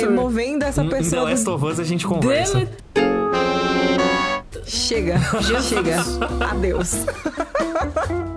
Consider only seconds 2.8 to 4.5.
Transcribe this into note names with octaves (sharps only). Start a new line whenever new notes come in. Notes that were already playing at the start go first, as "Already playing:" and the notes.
F#1 C#4 G#4 A4 F5
F2 F#3 C4 C#4
G2 B3 C#5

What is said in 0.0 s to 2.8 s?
removendo essa pessoa. Last Do... of Us a gente conversa.